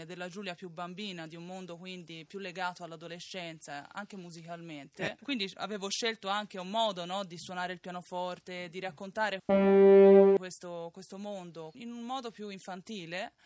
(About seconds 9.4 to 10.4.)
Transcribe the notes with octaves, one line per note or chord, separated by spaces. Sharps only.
G3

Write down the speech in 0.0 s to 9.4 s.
della Giulia più bambina, di un mondo quindi più legato all'adolescenza, anche musicalmente. Eh. Quindi avevo scelto anche un modo no, di suonare il pianoforte, di raccontare